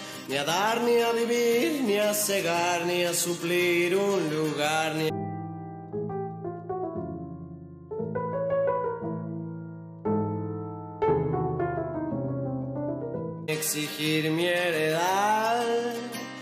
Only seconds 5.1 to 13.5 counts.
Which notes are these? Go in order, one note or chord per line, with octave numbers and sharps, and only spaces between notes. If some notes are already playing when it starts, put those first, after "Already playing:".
Already playing: G#2 E3 G4
A2 E3 G#4
G4
F4
F#4
E4
F2 C#3 E3 F4
A4
A2 E3 A#4
B4
C#5
C#5
B4
A#4
A2 E3
G#2 E3 A4
A4
E2 C3 D#3 G#4
F#4
F4
E4
D#4
E2 C3 E3 C#4
C#4
C4
C#4
D4
E4
A#4
A2 E3 B4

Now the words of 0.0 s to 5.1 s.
ni a dar, ni a vivir, ni a cegar, ni a suplir un lugar, ni